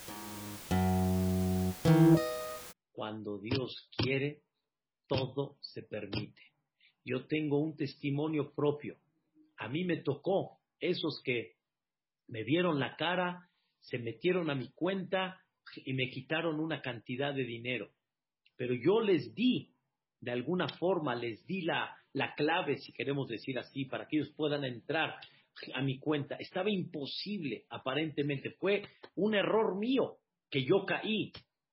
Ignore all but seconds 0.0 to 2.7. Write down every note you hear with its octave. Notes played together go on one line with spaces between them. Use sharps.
G#2
F#2
D#3 E3
D#5